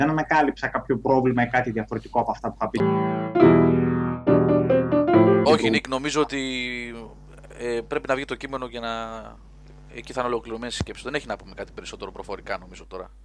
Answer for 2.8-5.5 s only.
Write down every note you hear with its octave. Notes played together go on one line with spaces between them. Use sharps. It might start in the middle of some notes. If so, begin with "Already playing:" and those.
Already playing: A2 E3 G3
F4
E2 B2 G3 E4
E2 B2 G3 D4
D4
C4
D4
F4
A2 F3 E4
G4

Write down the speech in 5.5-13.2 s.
Όχι, Νίκ, νομίζω ότι ε, πρέπει να βγει το κείμενο για να. Εκεί θα είναι ολοκληρωμένη σκέψη. Δεν έχει να πούμε κάτι περισσότερο προφορικά, νομίζω τώρα.